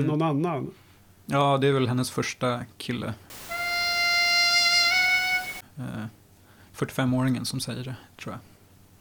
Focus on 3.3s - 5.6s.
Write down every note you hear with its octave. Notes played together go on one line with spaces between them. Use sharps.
F5
F#5